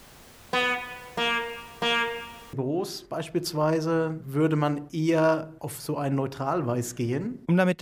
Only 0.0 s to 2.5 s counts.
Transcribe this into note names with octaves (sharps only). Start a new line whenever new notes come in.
B3
A#3
A#3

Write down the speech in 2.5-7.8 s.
Büros beispielsweise würde man eher auf so ein Neutralweiß gehen. Um damit